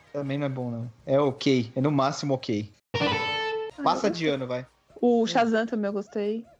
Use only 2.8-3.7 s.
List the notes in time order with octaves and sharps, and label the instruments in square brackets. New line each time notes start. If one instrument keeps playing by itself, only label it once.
[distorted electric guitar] A#4
D4
B4
A4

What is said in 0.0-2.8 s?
Também não é bom, não. É ok. É no máximo ok.